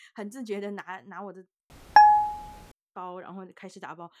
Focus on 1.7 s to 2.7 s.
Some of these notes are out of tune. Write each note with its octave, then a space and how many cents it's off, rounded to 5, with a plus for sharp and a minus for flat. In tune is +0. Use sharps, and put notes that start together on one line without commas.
G#5 +15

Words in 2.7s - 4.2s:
包，然后开始打包，